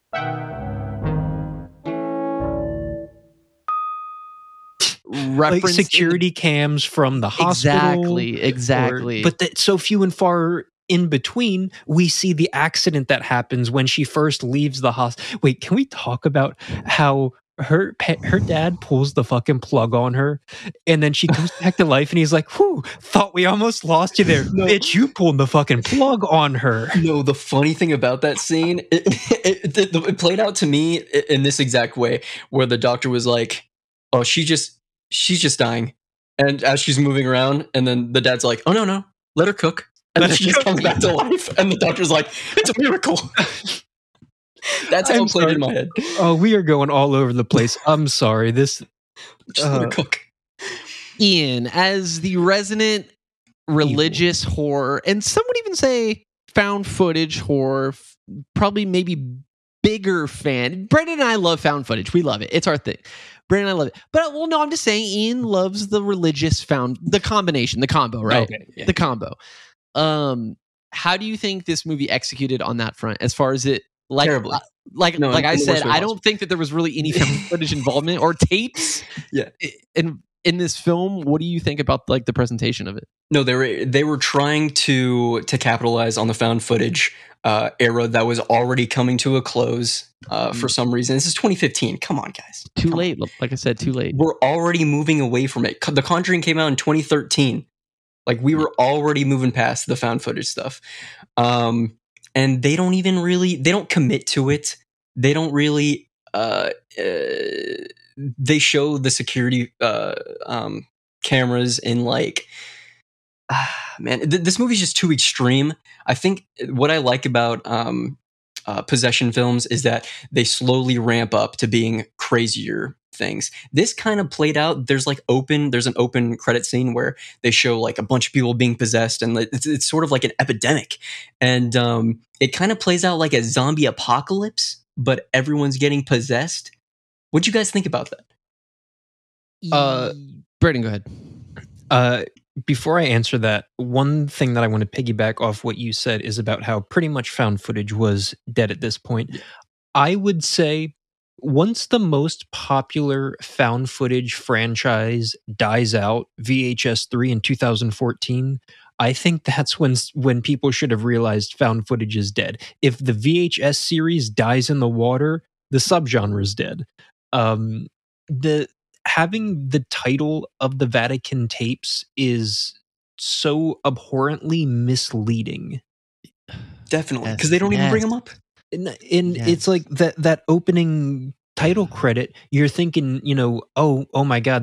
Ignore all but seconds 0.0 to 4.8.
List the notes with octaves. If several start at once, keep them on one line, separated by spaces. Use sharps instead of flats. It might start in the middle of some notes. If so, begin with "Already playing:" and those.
B2 D#3 E5 F#5 G5
G#1 C#2
G1 F2 D#3
E3 A3 C#4
A1 D2 D5
D#6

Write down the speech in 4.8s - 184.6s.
Like reference security cams from the hospital. Exactly, or- exactly. but that so few and far in between, we see the accident that happens when she first leaves the hospital. Wait, can we talk about how her her dad pulls the fucking plug on her, and then she comes back to life, and he's like, "Whew, thought we almost lost you there, No. bitch! You pulled the fucking plug on her." No, the funny thing about that scene, it, it, it, it played out to me in this exact way, where the doctor was like, "Oh, she just, she's just dying," and as she's moving around, and then the dad's like, "Oh no, no, let her cook," and then she just comes back to life, and the doctor's like, "It's a miracle." That's how I'm it played in my head. Oh, we are going all over the place. I'm sorry. This Just Uh, cook. Ian, as the resident religious horror, and some would even say found footage horror, probably maybe bigger fan. Brendan and I love found footage. We love it. It's our thing. Brendan and I love it. But well, no, I'm just saying Ian loves the religious found the combination, the combo, right? Okay, yeah. The combo. Um, how do you think this movie executed on that front as far as it like Terribly. uh, like No, like I said, I don't think that there was really any footage involvement or tapes. Yeah. In in this film, what do you think about like the presentation of it? No, they were they were trying to to capitalize on the found footage uh, era that was already coming to a close uh, for some reason. This is 2015. Come on, guys. Too Come on. late. Like I said, too late. We're already moving away from it. The Conjuring came out in 2013. Like we were already moving past the found footage stuff, um, and they don't even really they don't commit to it. They don't really. Uh, uh, they show the security uh, um, cameras in like man th- this movie's just too extreme i think what i like about um, uh, possession films is that they slowly ramp up to being crazier things. This kind of played out there's like open there's an open credit scene where they show like a bunch of people being possessed and it's, it's sort of like an epidemic. And um, it kind of plays out like a zombie apocalypse but everyone's getting possessed. What'd you guys think about that? Uh, Braden, go ahead. Uh, before I answer that, one thing that I want to piggyback off what you said is about how pretty much found footage was dead at this point. I would say once the most popular found footage franchise dies out, VHS 3 in 2014, I think that's when when people should have realized found footage is dead. If the VHS series dies in the water, the subgenre is dead. Um, the having the title of the Vatican tapes is so abhorrently misleading. definitely Yes, because they don't even bring them up And, and Yes. it's like that that opening title credit, you're thinking, you know, oh, oh my God,